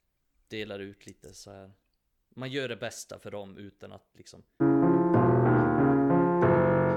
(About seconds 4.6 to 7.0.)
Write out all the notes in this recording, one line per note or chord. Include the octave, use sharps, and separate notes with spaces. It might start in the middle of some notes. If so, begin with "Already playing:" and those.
Already playing: C#3 E4
F3
E1 F4
D#2
C#3
F3
F#1 A4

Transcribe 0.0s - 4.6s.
Delar ut lite så här Man gör det bästa för dem utan att liksom